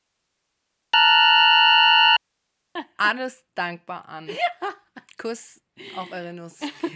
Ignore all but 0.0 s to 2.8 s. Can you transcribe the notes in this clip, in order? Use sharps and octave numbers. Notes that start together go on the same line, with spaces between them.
A5 A#5 F6 F#6